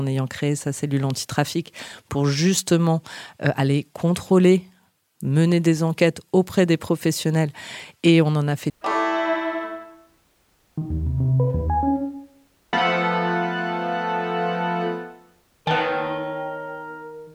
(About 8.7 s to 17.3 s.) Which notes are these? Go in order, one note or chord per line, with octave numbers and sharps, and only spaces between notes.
G3 A3 E4
D#3
D#2
C3
C3
B4
D#2
G#5
C#4
F3 A3 B3 A4 F#5
D#3 B3 A#4 C#5 G5 A5